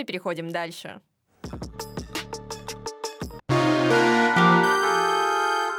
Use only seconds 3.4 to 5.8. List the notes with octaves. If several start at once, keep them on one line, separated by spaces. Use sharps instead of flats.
C3 D#4 F4 C#5
A#3 D4 F4 A#4 F#5 B5
F3 G4 A#4
G6
F4 G#4 A4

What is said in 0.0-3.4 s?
переходим дальше.